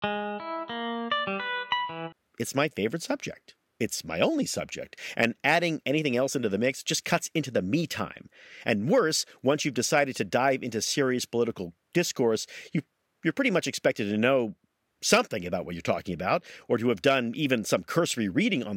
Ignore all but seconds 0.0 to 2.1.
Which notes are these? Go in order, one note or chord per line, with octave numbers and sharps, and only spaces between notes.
G#3
E4
A#3
D5
G3
B4
B5
E3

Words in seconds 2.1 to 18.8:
It's my favorite subject. It's my only subject, and adding anything else into the mix just cuts into the me time. And worse, once you've decided to dive into serious political discourse, you, you're pretty much expected to know something about what you're talking about, or to have done even some cursory reading on